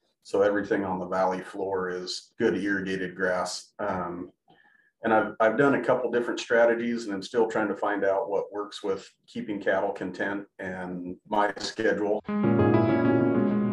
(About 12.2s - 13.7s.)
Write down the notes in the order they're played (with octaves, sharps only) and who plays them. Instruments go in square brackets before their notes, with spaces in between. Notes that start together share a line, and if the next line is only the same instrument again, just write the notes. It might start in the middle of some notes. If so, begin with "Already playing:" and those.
[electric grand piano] G#3
[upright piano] A#2 [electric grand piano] C#4
[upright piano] G#2 [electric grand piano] G#4
[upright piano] A#2 [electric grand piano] E4
[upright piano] A#2 [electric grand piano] C#4
[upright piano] B2 [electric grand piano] C#4
[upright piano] B2 [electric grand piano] C#4
[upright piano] B2 [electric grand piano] G#3
[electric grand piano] G#3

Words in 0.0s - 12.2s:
So everything on the valley floor is good irrigated grass. Um, and I've, I've done a couple different strategies and I'm still trying to find out what works with keeping cattle content and my schedule